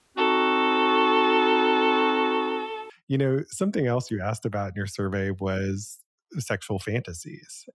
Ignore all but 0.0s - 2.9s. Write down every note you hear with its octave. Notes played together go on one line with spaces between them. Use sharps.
C4 D#4 F#4 A4